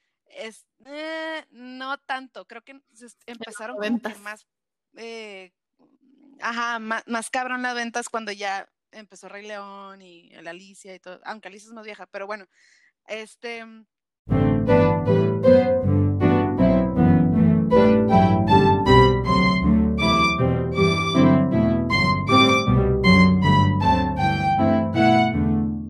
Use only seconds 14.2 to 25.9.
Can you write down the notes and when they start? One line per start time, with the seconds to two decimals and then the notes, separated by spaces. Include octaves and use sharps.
14.29 A1 G2 D3 A3 C4
14.67 G1 G2 E3 B3 D4 B4
15.06 A2 E3 G3 B4
15.43 F#2 F#3 B3 C5
15.82 G1 G2 D3
16.20 A1 G2 E3 B3 D4 F#4
16.58 B1 B2 F#3 C4 E4
16.96 G1 F#2 E3 B3
17.33 F#2 E3 A3
17.71 A1 A2 G3 D4 B4
18.10 A1 G2 F#3 A3 E4 G5
18.47 G1 F#2 D3 G3 A5
18.86 B1 B2 G3 C4 B5
19.24 D2 C3 F#3 C6
19.62 D2 D3 F#3 A3
20.00 E2 C3 F#3 A3 E4 D6
20.38 E2 B2 G3 C4
20.76 G2 E3 G3 D6
21.14 G2 D3 F#3 C4 E4
21.52 E2 B2 A3 E4
21.90 G1 F#2 F#3 C6
22.28 A2 G3 C4 D6
22.66 C2 B2 G3
23.04 F#2 D3 F#3 C6
23.42 G1 G2 D3 F#3 A3 B5
23.80 D2 D3 F#3 A3 C4 A5
24.18 G1 G2 E3 G5
24.56 G2 E3 A3 C4 E4
24.95 B2 A3 E4 F#5
25.32 E2 D3 A3